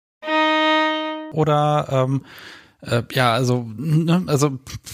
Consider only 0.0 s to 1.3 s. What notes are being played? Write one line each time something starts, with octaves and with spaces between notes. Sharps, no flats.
D#4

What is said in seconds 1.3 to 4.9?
Oder ähm, äh, ja, also, ne, also